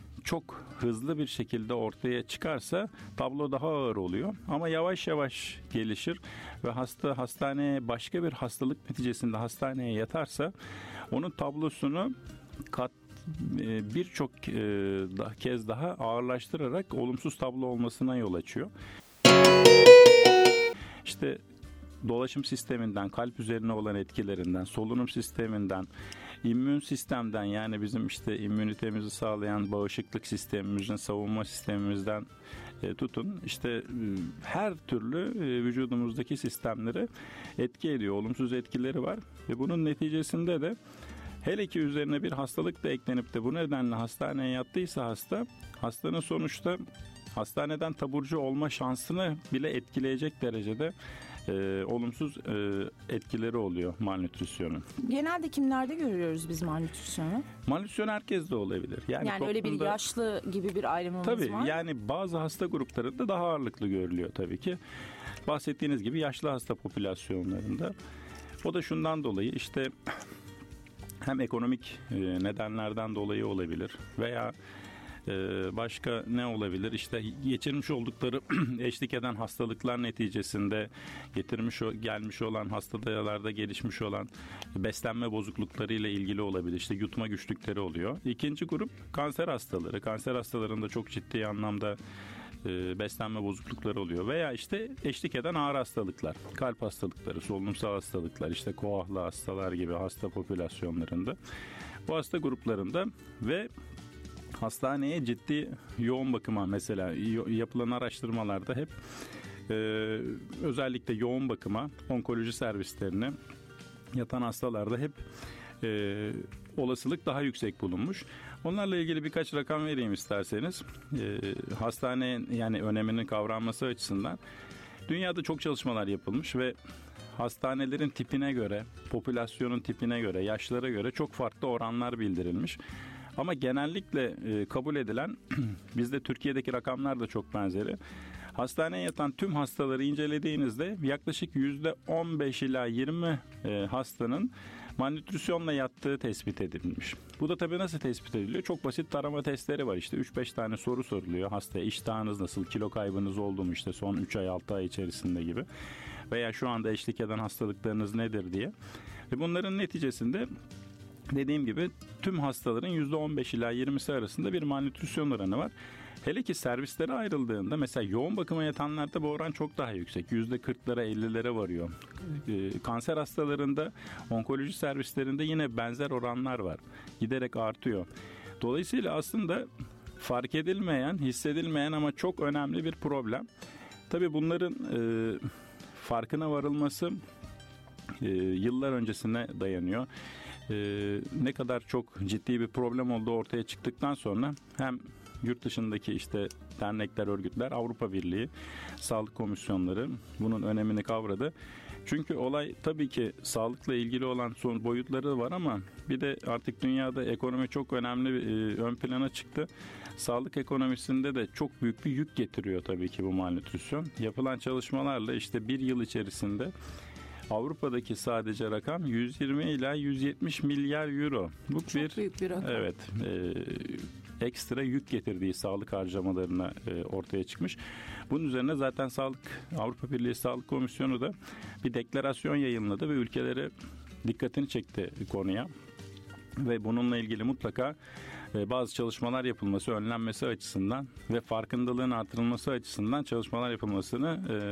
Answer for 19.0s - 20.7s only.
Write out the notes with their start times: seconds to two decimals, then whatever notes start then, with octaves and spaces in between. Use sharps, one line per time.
19.25 F#2 C#3 F#3 C#4
19.44 B4
19.65 A#4
19.86 B4
20.06 A#4
20.25 F#4
20.45 A#4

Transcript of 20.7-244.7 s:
İşte dolaşım sisteminden, kalp üzerine olan etkilerinden, solunum sisteminden, immün sistemden yani bizim işte immünitemizi sağlayan bağışıklık sistemimizin, savunma sistemimizden e, tutun işte e, her türlü e, vücudumuzdaki sistemleri etki ediyor. Olumsuz etkileri var ve bunun neticesinde de Hele ki üzerine bir hastalık da eklenip de bu nedenle hastaneye yattıysa hasta, hastanın sonuçta hastaneden taburcu olma şansını bile etkileyecek derecede e, olumsuz e, etkileri oluyor malnütrisyonun. Genelde kimlerde görüyoruz biz malnütrisyonu? Malnütrisyon herkes de olabilir. Yani, yani öyle bir yaşlı gibi bir ayrımımız tabii, var. Tabii yani bazı hasta gruplarında daha ağırlıklı görülüyor tabii ki. Bahsettiğiniz gibi yaşlı hasta popülasyonlarında. O da şundan dolayı işte hem ekonomik e, nedenlerden dolayı olabilir veya Ee, başka ne olabilir? İşte geçirmiş oldukları eşlik eden hastalıklar neticesinde getirmiş gelmiş olan hastalıklarda gelişmiş olan beslenme bozuklukları ile ilgili olabilir. İşte yutma güçlükleri oluyor. İkinci grup kanser hastaları. Kanser hastalarında çok ciddi anlamda e, beslenme bozuklukları oluyor veya işte eşlik eden ağır hastalıklar, kalp hastalıkları, solunumsal hastalıklar, işte koahlı hastalar gibi hasta popülasyonlarında bu hasta gruplarında ve hastaneye ciddi yoğun bakıma mesela yapılan araştırmalarda hep e, özellikle yoğun bakıma onkoloji servislerine yatan hastalarda hep e, olasılık daha yüksek bulunmuş. Onlarla ilgili birkaç rakam vereyim isterseniz. E, hastane yani öneminin kavranması açısından dünyada çok çalışmalar yapılmış ve hastanelerin tipine göre, popülasyonun tipine göre, yaşlara göre çok farklı oranlar bildirilmiş. Ama genellikle e, kabul edilen bizde Türkiye'deki rakamlar da çok benzeri. Hastaneye yatan tüm hastaları incelediğinizde yaklaşık %15 ila 20 e, hastanın malnütrisyonla yattığı tespit edilmiş. Bu da tabii nasıl tespit ediliyor? Çok basit tarama testleri var işte 3-5 tane soru soruluyor hastaya iştahınız nasıl, kilo kaybınız oldu mu işte son 3 ay 6 ay içerisinde gibi veya şu anda eşlik eden hastalıklarınız nedir diye. Ve bunların neticesinde dediğim gibi tüm hastaların %15 ila 20'si arasında bir malnütrisyon oranı var. Hele ki servislere ayrıldığında mesela yoğun bakıma yatanlarda bu oran çok daha yüksek. %40'lara 50'lere varıyor. Ee, kanser hastalarında onkoloji servislerinde yine benzer oranlar var. Giderek artıyor. Dolayısıyla aslında fark edilmeyen, hissedilmeyen ama çok önemli bir problem. Tabii bunların e, farkına varılması e, yıllar öncesine dayanıyor. E, ne kadar çok ciddi bir problem olduğu ortaya çıktıktan sonra hem yurt dışındaki işte dernekler, örgütler, Avrupa Birliği, sağlık komisyonları bunun önemini kavradı. Çünkü olay tabii ki sağlıkla ilgili olan son boyutları var ama bir de artık dünyada ekonomi çok önemli e, ön plana çıktı. Sağlık ekonomisinde de çok büyük bir yük getiriyor tabii ki bu malnütrisyon. Yapılan çalışmalarla işte bir yıl içerisinde Avrupa'daki sadece rakam 120 ila 170 milyar euro. Bu Çok bir, büyük bir rakam. Evet. E, ekstra yük getirdiği sağlık harcamalarına e, ortaya çıkmış. Bunun üzerine zaten Sağlık Avrupa Birliği Sağlık Komisyonu da bir deklarasyon yayınladı ve ülkelere dikkatini çekti konuya ve bununla ilgili mutlaka e, bazı çalışmalar yapılması, önlenmesi açısından ve farkındalığın artırılması açısından çalışmalar yapılmasını e,